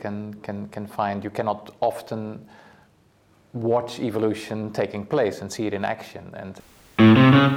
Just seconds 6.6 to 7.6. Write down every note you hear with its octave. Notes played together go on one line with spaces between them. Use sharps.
A2
C3
C#3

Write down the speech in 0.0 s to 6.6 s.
can can can find. You cannot often watch evolution taking place and see it in action and.